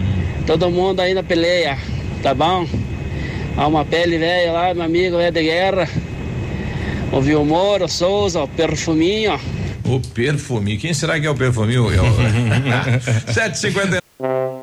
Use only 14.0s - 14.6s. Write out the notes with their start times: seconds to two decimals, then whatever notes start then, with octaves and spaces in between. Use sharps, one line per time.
14.20 C3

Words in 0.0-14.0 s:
Todo mundo aí na peleia. Tá bom? Há uma pele velha lá, meu amigo é de guerra. O Vilmoro, o Souza, o Perfuminho. O perfuminho. Quem será que é o perfuminho? O- 759.